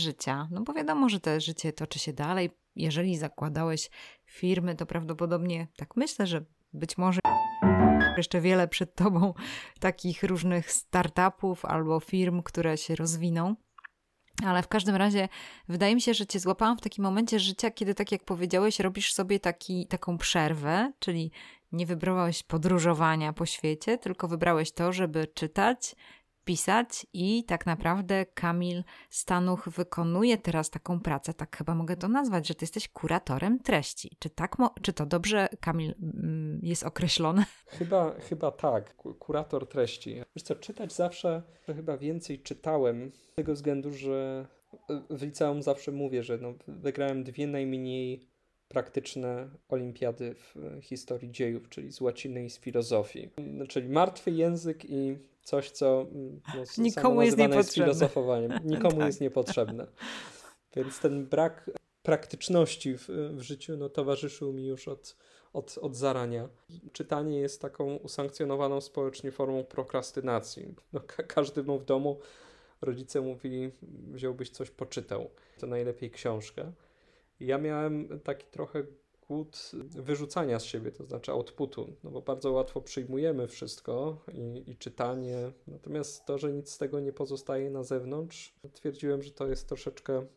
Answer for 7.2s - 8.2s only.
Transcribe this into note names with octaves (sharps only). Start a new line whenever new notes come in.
A5
F#2
D2
G#6